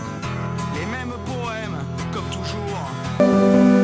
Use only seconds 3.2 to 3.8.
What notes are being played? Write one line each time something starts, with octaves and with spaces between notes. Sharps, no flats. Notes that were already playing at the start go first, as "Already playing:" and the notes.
Already playing: G3 B3 D5
G3
B3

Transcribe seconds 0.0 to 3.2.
Les mêmes poèmes, comme toujours,